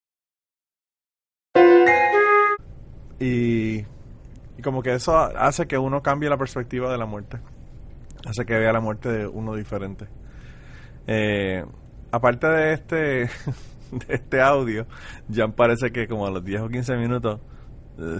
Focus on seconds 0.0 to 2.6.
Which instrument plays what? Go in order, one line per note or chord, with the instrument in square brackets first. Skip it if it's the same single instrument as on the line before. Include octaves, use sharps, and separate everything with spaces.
[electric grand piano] F4 B4 C5 [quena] F#5
[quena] G#5 [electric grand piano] A#6 C7
[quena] G#4